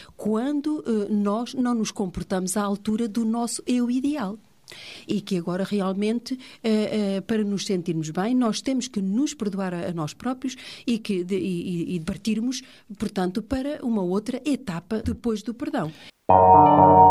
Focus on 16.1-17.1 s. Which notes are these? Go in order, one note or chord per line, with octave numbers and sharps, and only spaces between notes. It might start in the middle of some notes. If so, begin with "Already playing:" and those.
F#2 D#5
D3
D5
F#2